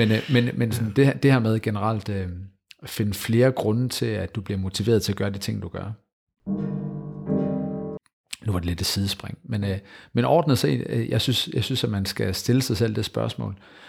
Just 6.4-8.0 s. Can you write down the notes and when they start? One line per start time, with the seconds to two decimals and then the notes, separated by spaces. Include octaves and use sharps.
6.46 G1 G2 D#3
7.26 F2 D#3 G3 C4 G4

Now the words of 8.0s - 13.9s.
Nu var det lidt et sidespring, men, øh, men ordnet set, øh, jeg, synes, jeg synes, at man skal stille sig selv det spørgsmål.